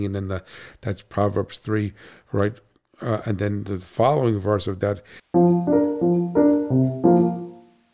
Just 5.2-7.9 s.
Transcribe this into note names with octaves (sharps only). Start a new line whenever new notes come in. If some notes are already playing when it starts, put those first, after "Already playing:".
F3
D4
A#4
F3
D4 A#4
C3
F3 A#3 F4